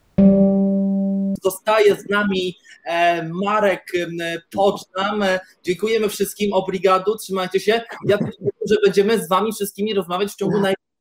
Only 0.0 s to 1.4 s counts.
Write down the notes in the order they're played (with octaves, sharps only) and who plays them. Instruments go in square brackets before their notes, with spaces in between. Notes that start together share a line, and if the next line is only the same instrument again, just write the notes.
[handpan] G3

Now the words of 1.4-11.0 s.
Zostaje z nami e, Marek Pocznam. Dziękujemy wszystkim, obrigadu, trzymajcie się. Ja też że będziemy z wami wszystkimi rozmawiać w ciągu naj